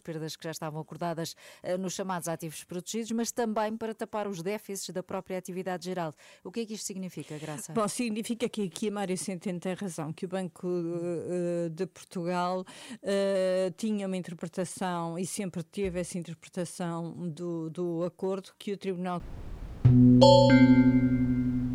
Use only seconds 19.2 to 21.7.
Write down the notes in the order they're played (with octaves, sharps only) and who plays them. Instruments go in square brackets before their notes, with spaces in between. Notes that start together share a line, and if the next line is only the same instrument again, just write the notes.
[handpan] B2
[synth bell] C5 C#5 A5
C4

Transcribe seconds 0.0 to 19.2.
perdas que já estavam acordadas uh, nos chamados ativos protegidos, mas também para tapar os déficits da própria atividade geral. O que é que isto significa, Graça? Bom, significa que aqui a Mária Centeno tem razão, que o Banco uh, de Portugal uh, tinha uma interpretação e sempre teve essa interpretação do, do acordo acordo o Tribunal